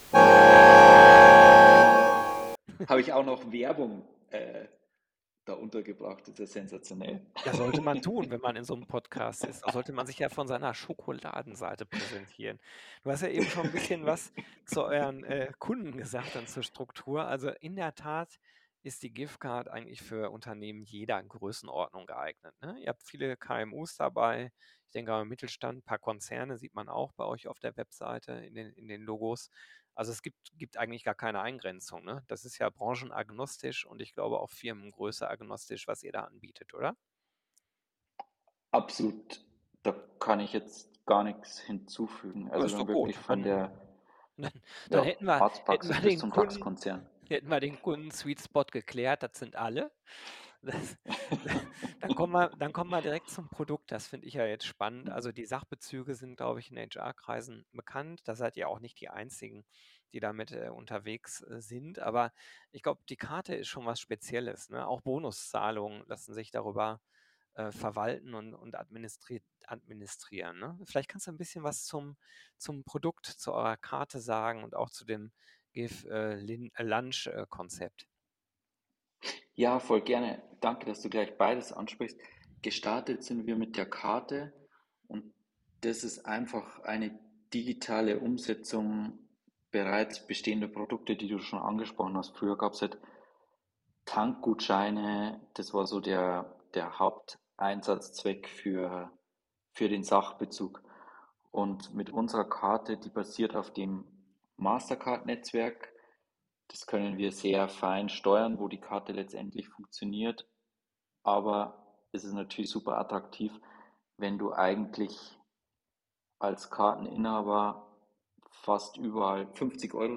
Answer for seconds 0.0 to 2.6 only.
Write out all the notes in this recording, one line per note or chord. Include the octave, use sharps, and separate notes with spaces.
G#2 F3 A#3 C#5 G5 G#5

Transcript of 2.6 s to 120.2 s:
hab ich auch noch Werbung äh, da untergebracht. Ist ja sensationell. Das sollte man tun, wenn man in so einem Podcast ist. Da sollte man sich ja von seiner Schokoladenseite präsentieren. Du hast ja eben schon ein bisschen was zu euren äh, Kunden gesagt und zur Struktur. Also in der Tat ist die Giftcard eigentlich für Unternehmen jeder Größenordnung geeignet. Ne? Ihr habt viele KMUs dabei. Ich denke am Mittelstand, ein paar Konzerne sieht man auch bei euch auf der Webseite in den, in den Logos. Also es gibt, gibt eigentlich gar keine Eingrenzung. Ne? Das ist ja branchenagnostisch und ich glaube auch Firmengröße agnostisch, was ihr da anbietet, oder? Absolut. Da kann ich jetzt gar nichts hinzufügen. Also wirklich gut. von der, dann, dann hätten wir, hätten wir zum DAX-Konzern. Hätten wir den Kunden Sweet Spot geklärt, das sind alle. Dann, kommen wir, dann kommen wir direkt zum Produkt. Das finde ich ja jetzt spannend. Also die Sachbezüge sind, glaube ich, in HR-Kreisen bekannt. Da seid ihr auch nicht die Einzigen, die damit äh, unterwegs äh, sind. Aber ich glaube, die Karte ist schon was Spezielles. Ne? Auch Bonuszahlungen lassen sich darüber äh, verwalten und, und administri administrieren. Ne? Vielleicht kannst du ein bisschen was zum, zum Produkt, zu eurer Karte sagen und auch zu dem Give äh, Lunch-Konzept. Ja, voll gerne. Danke, dass du gleich beides ansprichst. Gestartet sind wir mit der Karte und das ist einfach eine digitale Umsetzung bereits bestehender Produkte, die du schon angesprochen hast. Früher gab es halt Tankgutscheine, das war so der, der Haupteinsatzzweck für, für den Sachbezug. Und mit unserer Karte, die basiert auf dem Mastercard-Netzwerk, das können wir sehr fein steuern, wo die Karte letztendlich funktioniert. Aber es ist natürlich super attraktiv, wenn du eigentlich als Karteninhaber fast überall 50 Euro